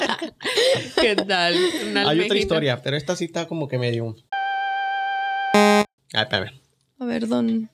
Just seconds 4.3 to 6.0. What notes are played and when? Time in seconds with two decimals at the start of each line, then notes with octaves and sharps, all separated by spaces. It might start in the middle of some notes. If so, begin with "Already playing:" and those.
4.32 G5
5.54 G#3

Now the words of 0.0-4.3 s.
¿Qué tal? Una Hay otra historia, pero esta sí está como que medio.